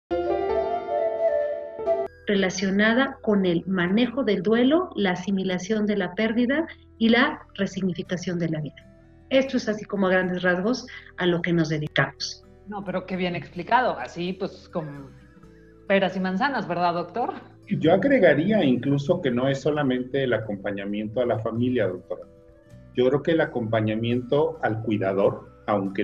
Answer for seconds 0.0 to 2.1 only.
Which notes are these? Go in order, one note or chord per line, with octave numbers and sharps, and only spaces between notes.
F4 C5
D5
G4
F5
A4 E5
F5
D5
E5
E5
D5
A4
G4 E5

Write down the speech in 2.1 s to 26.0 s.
relacionada con el manejo del duelo, la asimilación de la pérdida y la resignificación de la vida. Esto es así como a grandes rasgos a lo que nos dedicamos. No, pero qué bien explicado, así pues con peras y manzanas, ¿verdad, doctor? Yo agregaría incluso que no es solamente el acompañamiento a la familia, doctora. Yo creo que el acompañamiento al cuidador, aunque